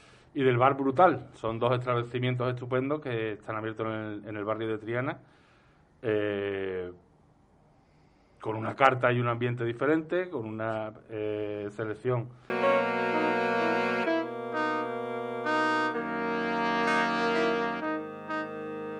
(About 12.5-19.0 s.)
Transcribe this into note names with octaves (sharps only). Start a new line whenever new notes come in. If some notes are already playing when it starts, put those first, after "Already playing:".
Already playing: B2 F#3 A#3
C#4
D#4
E4
B2 A#3 E4
D#4
D#4
F#2 D#3 A#3
D#4
E4
G#2 D#3 A#3 D#4
D#4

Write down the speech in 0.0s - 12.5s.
y del bar Brutal. Son dos establecimientos estupendos que están abiertos en el, en el barrio de Triana eh, con una carta y un ambiente diferente, con una eh, selección